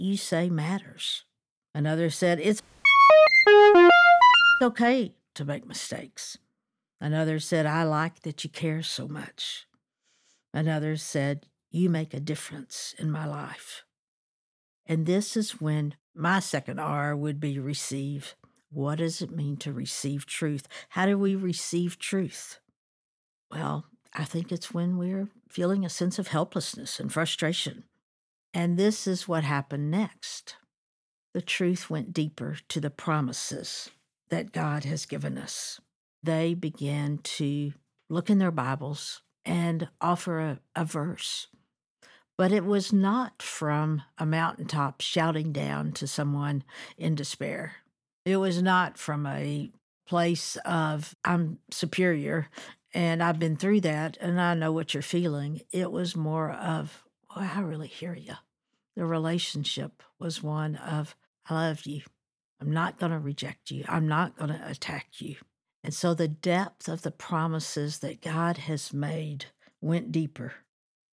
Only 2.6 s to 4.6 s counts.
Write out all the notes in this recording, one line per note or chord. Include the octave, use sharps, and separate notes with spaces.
C#6
D#5
C7
G#4
F4
F5
B5
F6